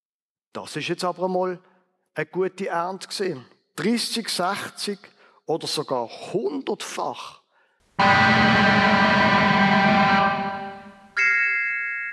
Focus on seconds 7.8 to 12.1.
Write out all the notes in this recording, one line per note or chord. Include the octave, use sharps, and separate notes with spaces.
G3 G#3
F6 G#6 A#6 C7 C#7 E7